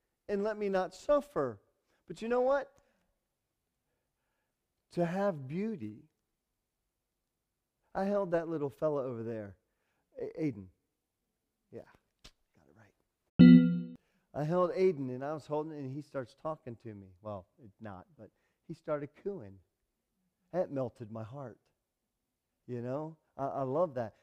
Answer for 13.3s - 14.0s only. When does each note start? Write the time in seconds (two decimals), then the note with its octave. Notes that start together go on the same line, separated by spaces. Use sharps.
13.39 F3 B3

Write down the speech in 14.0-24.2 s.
I held Aiden and I was holding and he starts talking to me. Well, not, but he started cooing. That melted my heart. You know, I, I love that.